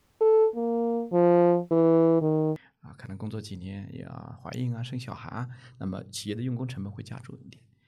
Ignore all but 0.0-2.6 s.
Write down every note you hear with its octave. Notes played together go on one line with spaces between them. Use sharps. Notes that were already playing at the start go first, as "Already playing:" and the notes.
A4
A#3
F3
E3
D#3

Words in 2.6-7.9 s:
啊，可能工作几年呀，怀孕啊，生小孩，那么企业的用工成本会加重一点。